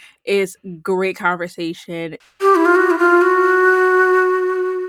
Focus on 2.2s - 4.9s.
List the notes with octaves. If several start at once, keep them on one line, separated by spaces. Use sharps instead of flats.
G4
E4
F4
F#4
E4
F4
F#4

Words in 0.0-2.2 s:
It's great conversation.